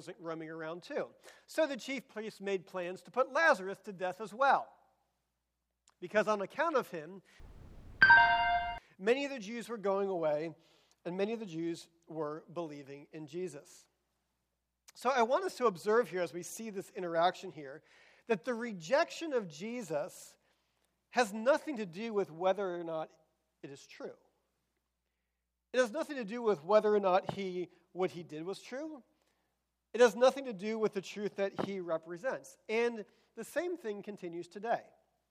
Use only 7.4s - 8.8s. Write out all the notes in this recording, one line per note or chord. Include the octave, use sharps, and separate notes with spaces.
G6
A#5
F5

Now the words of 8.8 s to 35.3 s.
Many of the Jews were going away, and many of the Jews were believing in Jesus. So I want us to observe here as we see this interaction here that the rejection of Jesus has nothing to do with whether or not it is true. It has nothing to do with whether or not he what he did was true. It has nothing to do with the truth that he represents. And the same thing continues today.